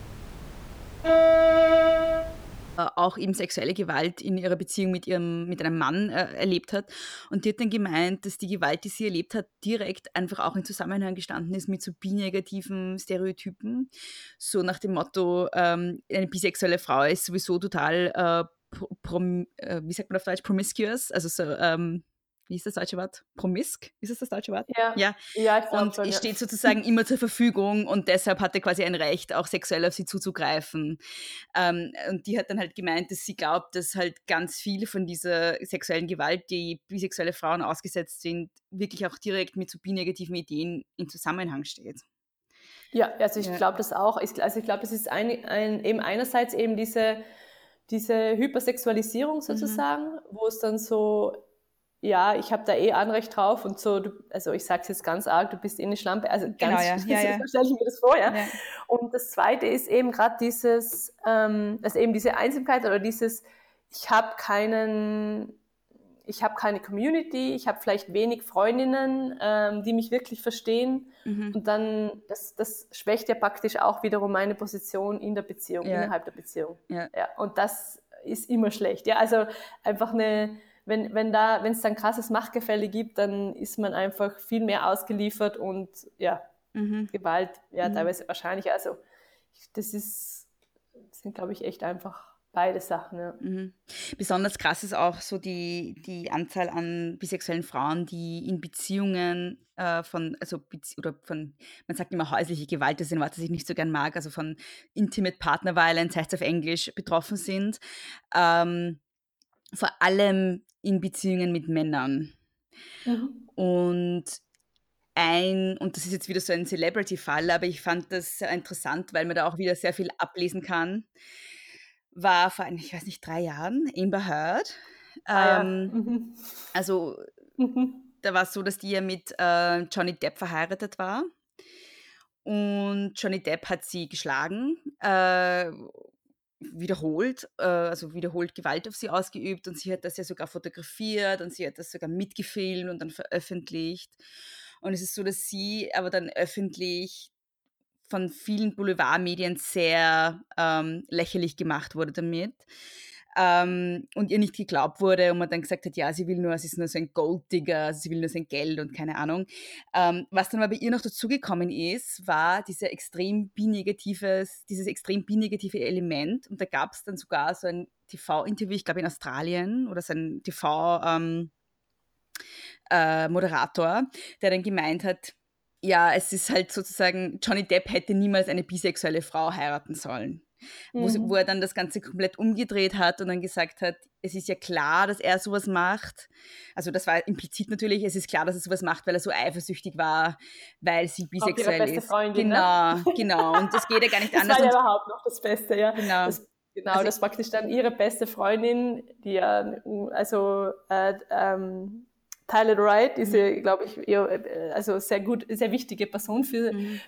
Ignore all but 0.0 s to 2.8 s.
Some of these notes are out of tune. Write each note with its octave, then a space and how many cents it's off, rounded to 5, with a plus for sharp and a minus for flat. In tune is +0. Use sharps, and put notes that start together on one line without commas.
E4 -25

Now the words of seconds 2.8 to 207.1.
auch eben sexuelle Gewalt in ihrer Beziehung mit ihrem mit einem Mann äh, erlebt hat. Und die hat dann gemeint, dass die Gewalt, die sie erlebt hat, direkt einfach auch in Zusammenhang gestanden ist mit so binegativen Stereotypen, so nach dem Motto, ähm, eine bisexuelle Frau ist sowieso total äh, prom, äh, wie sagt man auf Deutsch, promiscuous, also so ähm, wie ist das deutsche Wort? Promisk? Ist es das deutsche Wort? Ja. Ja, ja ich Und schon, ja. steht sozusagen immer zur Verfügung und deshalb hat er quasi ein Recht, auch sexuell auf sie zuzugreifen. Ähm, und die hat dann halt gemeint, dass sie glaubt, dass halt ganz viel von dieser sexuellen Gewalt, die bisexuelle Frauen ausgesetzt sind, wirklich auch direkt mit so binegativen Ideen in Zusammenhang steht. Ja, also ich ja. glaube das auch. also ich glaube, es ist ein, ein, eben einerseits eben diese, diese Hypersexualisierung mhm. sozusagen, mhm. wo es dann so ja, ich habe da eh Anrecht drauf und so, du, also ich sag's jetzt ganz arg, du bist eh eine Schlampe, also ganz genau, ja. ja, ja. so stelle ich mir das vor, ja. ja. Und das Zweite ist eben gerade dieses, ähm, also eben diese Einsamkeit oder dieses, ich habe keinen, ich habe keine Community, ich habe vielleicht wenig Freundinnen, ähm, die mich wirklich verstehen mhm. und dann, das, das schwächt ja praktisch auch wiederum meine Position in der Beziehung, innerhalb der Beziehung. Ja. ja. Und das ist immer schlecht, ja, also einfach eine wenn, wenn da, wenn es dann krasses Machtgefälle gibt, dann ist man einfach viel mehr ausgeliefert und ja, mhm. Gewalt, ja, mhm. teilweise wahrscheinlich. Also das ist, das sind, glaube ich, echt einfach beide Sachen. Ja. Mhm. Besonders krass ist auch so die, die Anzahl an bisexuellen Frauen, die in Beziehungen äh, von, also oder von, man sagt immer häusliche Gewalt, das ist ein Wort, das ich nicht so gern mag, also von Intimate Partner Violence heißt es auf Englisch, betroffen sind. Ähm, vor allem in Beziehungen mit Männern. Mhm. Und ein, und das ist jetzt wieder so ein Celebrity-Fall, aber ich fand das sehr interessant, weil man da auch wieder sehr viel ablesen kann, war vor, ich weiß nicht, drei Jahren Amber Heard. Ah, ähm, ja. mhm. Also mhm. da war es so, dass die ja mit äh, Johnny Depp verheiratet war. Und Johnny Depp hat sie geschlagen. Äh, wiederholt, äh, also wiederholt Gewalt auf sie ausgeübt und sie hat das ja sogar fotografiert und sie hat das sogar mitgefilmt und dann veröffentlicht. Und es ist so, dass sie aber dann öffentlich von vielen Boulevardmedien sehr ähm, lächerlich gemacht wurde damit ähm, und ihr nicht geglaubt wurde und man dann gesagt hat, ja, sie will nur, sie ist nur so ein Golddigger, sie will nur sein Geld und keine Ahnung. Ähm, was dann aber bei ihr noch dazugekommen ist, war dieser extrem bi-negatives, dieses extrem bi-negative Element und da gab es dann sogar so ein TV-Interview, ich glaube in Australien oder so ein TV- ähm, äh, der dann gemeint hat, ja, es ist halt sozusagen, Johnny Depp hätte niemals eine bisexuelle Frau heiraten sollen mhm. wo, er dann das Ganze komplett umgedreht hat und dann gesagt hat, es ist ja klar, dass er sowas macht. Also das war implizit natürlich, es ist klar, dass er sowas macht, weil er so eifersüchtig war, weil sie bisexuell ist. Freundin, genau, ne? genau. Und das geht ja gar nicht das anders. Das war ja überhaupt noch das Beste, ja. Genau. Das, genau, also, das praktisch dann ihre beste Freundin, die ja, also äh, ähm, Tyler Wright ist ja, mhm. glaube ich, eher, äh, also sehr gut, sehr wichtige Person für, mhm.